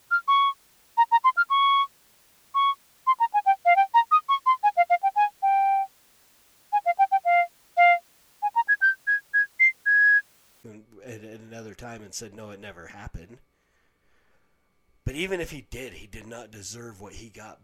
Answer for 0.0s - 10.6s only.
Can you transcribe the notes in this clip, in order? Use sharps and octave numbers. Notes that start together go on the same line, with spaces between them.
F6
C#6
A#5
A#5
C6
F6
C#6
C#6
C6
A#5
G#5
G5
F5
G5
A#5
D#6
C#6
C6
G#5
F5
F5
G5
G#5
G5
G#5
F5
G5
G5
F5
F5
G#5
A#5
G#6
G6
G#6
G#6
C7
G#6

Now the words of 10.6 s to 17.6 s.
and at another time and said, no, it never happened but even if he did, he did not deserve what he got.